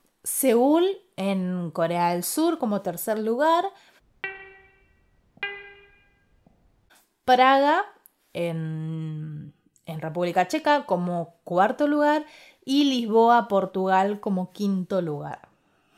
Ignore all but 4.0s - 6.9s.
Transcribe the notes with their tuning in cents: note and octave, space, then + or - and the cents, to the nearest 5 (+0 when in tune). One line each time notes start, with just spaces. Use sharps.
G4 -30
G4 +40